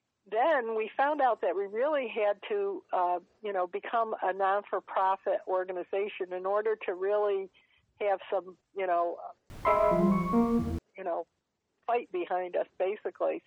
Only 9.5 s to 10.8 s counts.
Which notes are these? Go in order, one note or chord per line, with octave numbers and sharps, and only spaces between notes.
G#4 D#5 E5 B5 C6
F3 G3
C#6
A#3
E2 E3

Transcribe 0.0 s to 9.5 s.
then we found out that we really had to, uh, you know, become a non-for-profit organization in order to really have some, you know, uh,